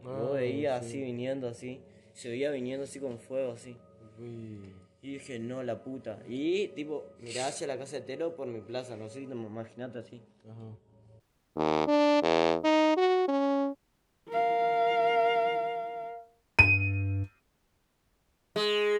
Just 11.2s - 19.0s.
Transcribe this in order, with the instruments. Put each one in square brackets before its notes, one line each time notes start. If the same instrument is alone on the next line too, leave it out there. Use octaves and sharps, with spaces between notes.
[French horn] D#2
D4
E2
D#4
F#4
C#4
[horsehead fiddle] A#4 F5
[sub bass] G2 [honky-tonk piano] D#7
[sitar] G#3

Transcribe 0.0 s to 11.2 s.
Ah, vos veías así viniendo así, se veía viniendo así con fuego así. Uy. Y dije, no, la puta. Y tipo, mirá hacia la casa de Telo por mi plaza, no sé si te imaginate así. Ajá.